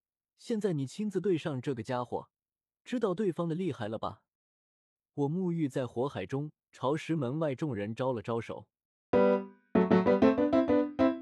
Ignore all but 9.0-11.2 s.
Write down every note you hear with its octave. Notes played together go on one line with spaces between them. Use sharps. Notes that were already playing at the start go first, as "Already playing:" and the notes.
G3 B3
F#3 A3
F#3 A3
G3 B3
A3 C4
B3 D4
C4 E4
B3 D4
C4 E4